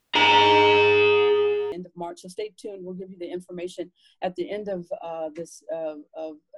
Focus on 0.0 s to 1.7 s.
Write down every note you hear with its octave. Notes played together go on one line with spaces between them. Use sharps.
G#4 A#5